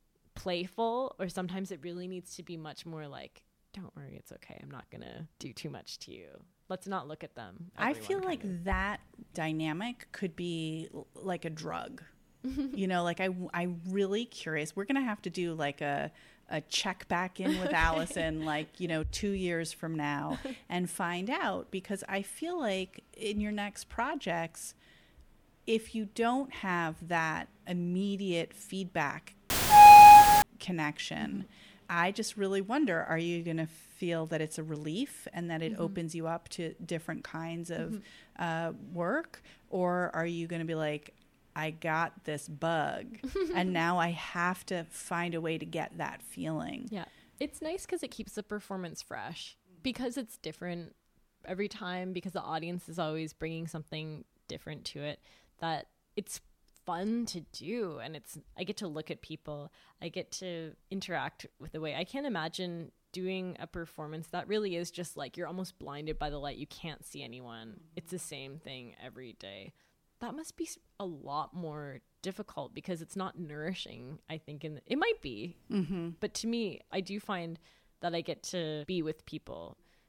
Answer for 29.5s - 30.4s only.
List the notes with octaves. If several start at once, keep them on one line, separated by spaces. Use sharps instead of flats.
G#5